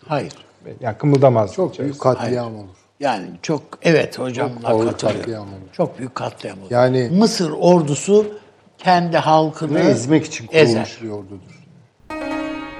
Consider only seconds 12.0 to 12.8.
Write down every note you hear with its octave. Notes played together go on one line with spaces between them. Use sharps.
D#4
C#4
D#4